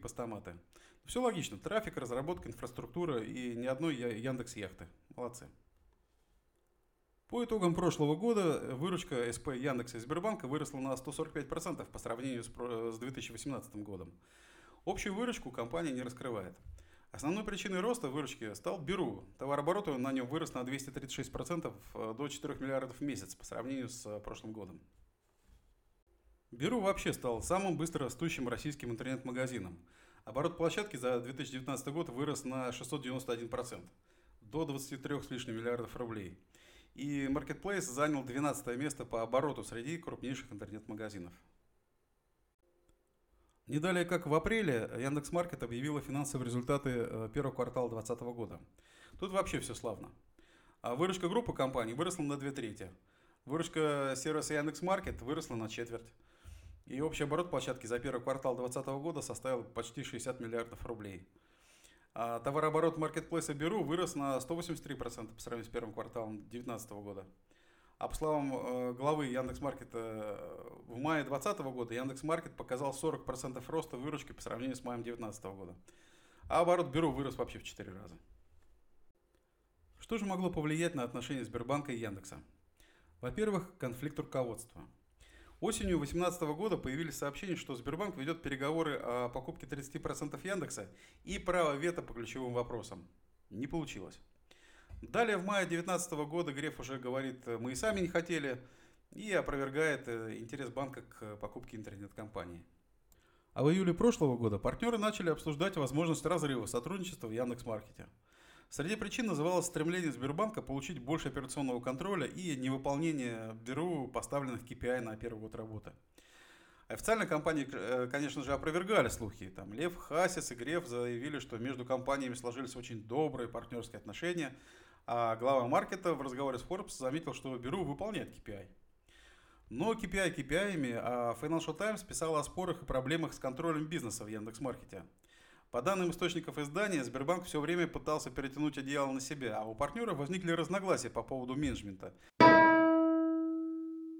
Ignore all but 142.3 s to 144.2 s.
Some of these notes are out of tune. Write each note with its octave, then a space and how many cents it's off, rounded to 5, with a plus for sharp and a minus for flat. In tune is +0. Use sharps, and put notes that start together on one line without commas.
E4 -30